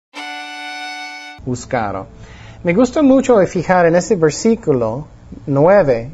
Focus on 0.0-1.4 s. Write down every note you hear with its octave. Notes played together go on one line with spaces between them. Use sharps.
D4 F#5